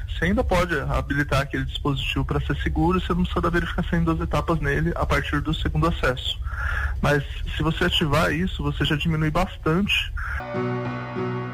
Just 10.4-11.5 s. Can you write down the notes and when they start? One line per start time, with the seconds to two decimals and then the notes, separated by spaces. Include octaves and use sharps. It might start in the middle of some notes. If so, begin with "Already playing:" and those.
Already playing: B1 D5 F#5
10.54 B2 F#3
10.85 B1
11.16 B2 F#3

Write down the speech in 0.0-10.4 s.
Você ainda pode habilitar aquele dispositivo para ser seguro, você não precisa da verificação em duas etapas nele a partir do segundo acesso. Mas se você ativar isso, você já diminui bastante